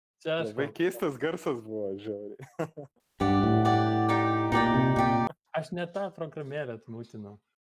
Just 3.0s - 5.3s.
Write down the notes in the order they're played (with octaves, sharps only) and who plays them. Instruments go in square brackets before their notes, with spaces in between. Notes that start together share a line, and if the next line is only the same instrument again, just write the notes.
[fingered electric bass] G2 [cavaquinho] G4 D5 F#5
[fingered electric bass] A2
[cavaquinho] G4 D5 F#5
D#4 G4 D5 G5
[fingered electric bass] A#2 [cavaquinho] D#4 G4 D5 G5
[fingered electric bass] C3
[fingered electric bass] A#2 [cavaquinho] D#4 G4 D5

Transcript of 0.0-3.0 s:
Čia aš, Labai keistas garsas buvo, žiauriai.